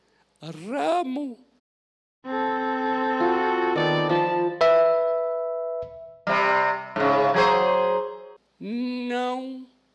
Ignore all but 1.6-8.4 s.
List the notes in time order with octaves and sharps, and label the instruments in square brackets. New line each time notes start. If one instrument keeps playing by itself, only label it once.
[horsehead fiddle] C4 A4
[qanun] F4 [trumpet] F#4
[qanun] D#3 B3 [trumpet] D5
[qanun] F3 B5 C6 [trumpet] A5
[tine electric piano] B4 E5
[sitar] C3 G3
G#2 C#3
F#3 G#4 C5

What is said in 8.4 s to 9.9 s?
não